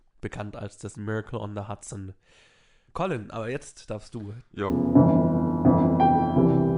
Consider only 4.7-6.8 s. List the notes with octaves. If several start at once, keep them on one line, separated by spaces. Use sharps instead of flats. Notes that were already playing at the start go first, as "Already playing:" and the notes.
Already playing: F1 E2 C#3 F3
G1 F2 E3
G1 F2 E3
G5
C2 C3 E3 G3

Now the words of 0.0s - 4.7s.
bekannt als das Miracle on the Hudson. Colin, aber jetzt darfst du Yo.